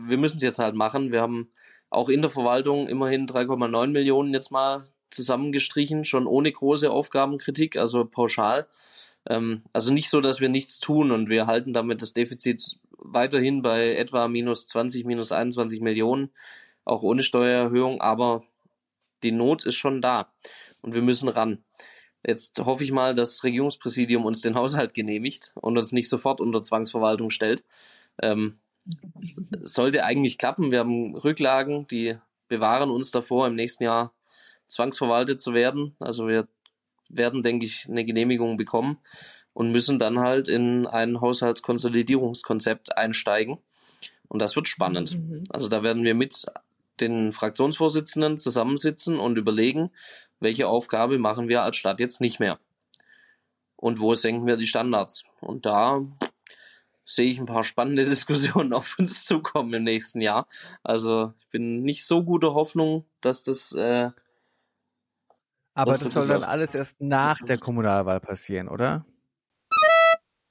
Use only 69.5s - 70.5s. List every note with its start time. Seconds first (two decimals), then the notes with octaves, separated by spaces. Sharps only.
69.72 E6
69.77 D#6
69.83 D#5
69.88 E5